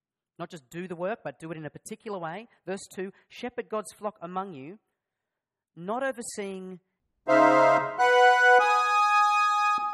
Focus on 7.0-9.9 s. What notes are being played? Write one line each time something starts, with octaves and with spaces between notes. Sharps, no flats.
C#3 D#4 C5 E5 F5
B4 F#5 F#6
G#5 D#6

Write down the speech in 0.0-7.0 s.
Not just do the work, but do it in a particular way. Verse 2 Shepherd God's flock among you, not overseeing